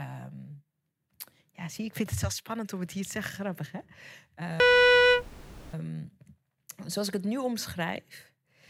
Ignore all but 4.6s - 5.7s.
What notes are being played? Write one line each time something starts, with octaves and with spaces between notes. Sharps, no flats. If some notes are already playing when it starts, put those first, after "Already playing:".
Already playing: B4